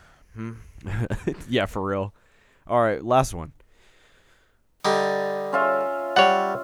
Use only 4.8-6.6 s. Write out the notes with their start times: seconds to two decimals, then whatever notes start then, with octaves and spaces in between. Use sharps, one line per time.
4.85 D3 G3 D#4
5.53 C#4 F4 E5
6.16 G3 C#5 F#5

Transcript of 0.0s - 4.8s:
Hmm? yeah, for real. All right, last one.